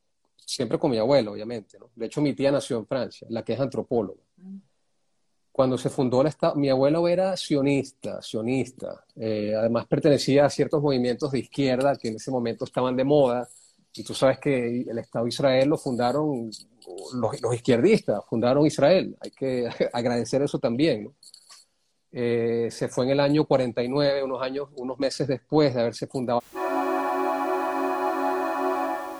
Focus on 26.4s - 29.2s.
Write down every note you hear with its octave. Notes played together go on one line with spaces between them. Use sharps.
C#4 E4 F#4 D5 G#5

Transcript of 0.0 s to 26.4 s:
siempre con mi abuelo, obviamente. ¿no? De hecho, mi tía nació en Francia, la que es antropóloga. Mm cuando se fundó el Estado, mi abuelo era sionista, sionista. Eh, además pertenecía a ciertos movimientos de izquierda que en ese momento estaban de moda. Y tú sabes que el Estado de Israel lo fundaron los, izquierdistas, fundaron Israel. Hay que agradecer eso también. Eh, se fue en el año 49, unos años, unos meses después de haberse fundado